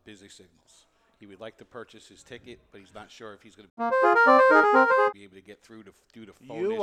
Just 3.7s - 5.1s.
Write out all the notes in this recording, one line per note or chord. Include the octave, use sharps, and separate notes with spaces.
A#3
C5
F4 G#4
A#4
C4 D5
C5
D#4 G#4 A#4
G#4
C4 A#4
C5
G#4